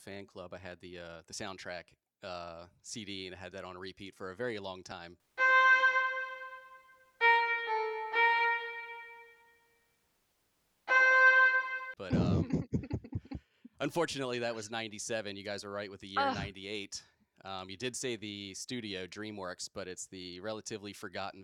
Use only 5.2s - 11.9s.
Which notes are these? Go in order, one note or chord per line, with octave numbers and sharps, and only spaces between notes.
C5
A#4
A4
A#4
C5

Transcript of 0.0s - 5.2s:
fan club. I had the uh, the soundtrack uh, CD and had that on repeat for a very long time.